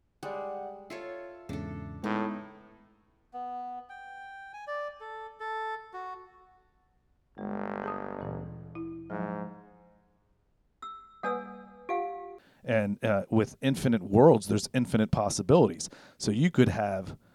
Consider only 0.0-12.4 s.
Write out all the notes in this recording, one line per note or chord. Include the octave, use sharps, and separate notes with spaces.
G3 G#3 D5 F#5
F4 A4 C#5 E5
E2 G#2 C#3 D4 A4
A2 G#3 B3 D#4
B3
G5
G#5
D5
A4
A4
F#4
G1 G#3
G#4 A5 D#6
D2 A#2 E3
E4
G#2 F3 F#3
E6
G3 A#3 B4 F#5 G#5 E6
F4 G4 F5 F#5